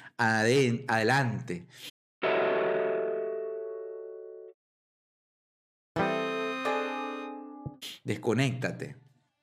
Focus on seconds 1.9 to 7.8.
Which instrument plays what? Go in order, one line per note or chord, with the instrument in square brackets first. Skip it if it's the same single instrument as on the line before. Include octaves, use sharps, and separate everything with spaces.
[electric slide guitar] F#4 G4 A4 C#5 D#5 E5
[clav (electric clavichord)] E3 G3 [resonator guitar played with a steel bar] A3 A4 [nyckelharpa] C4 D#6
[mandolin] D4 G#4 [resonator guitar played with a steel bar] A4 D#5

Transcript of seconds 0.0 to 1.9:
adelante,